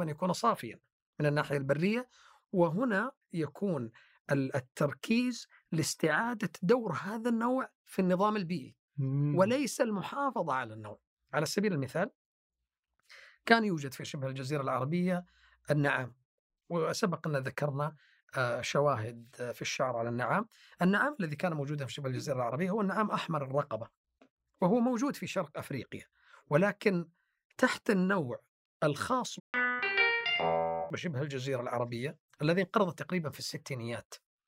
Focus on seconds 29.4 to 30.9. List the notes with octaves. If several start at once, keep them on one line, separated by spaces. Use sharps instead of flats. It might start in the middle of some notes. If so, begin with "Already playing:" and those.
B3
G4
A#4
F5
E2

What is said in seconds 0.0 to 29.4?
أن يكون صافيا من الناحية البرية. وهنا يكون التركيز لاستعادة دور هذا النوع في النظام البيئي. وليس المحافظة على النوع. على سبيل المثال كان يوجد في شبه الجزيرة العربية النعام وسبق أن ذكرنا آه، شواهد في الشعر على النعام. النعام الذي كان موجودا في شبه الجزيرة العربية هو النعام أحمر الرقبة وهو موجود في شرق أفريقيا. ولكن تحت النوع الخاص